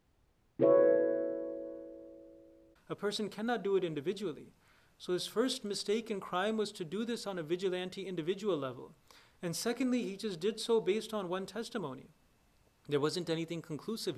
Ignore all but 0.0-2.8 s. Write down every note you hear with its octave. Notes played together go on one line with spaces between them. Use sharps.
E4 F#4 A4 B4 C#5 E5